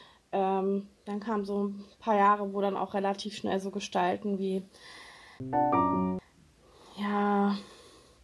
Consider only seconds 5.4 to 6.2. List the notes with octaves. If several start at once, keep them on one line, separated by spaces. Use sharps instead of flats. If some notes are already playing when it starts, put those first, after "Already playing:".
Already playing: C3
D4 F#5 A5
F#2 A#5 D6
F#3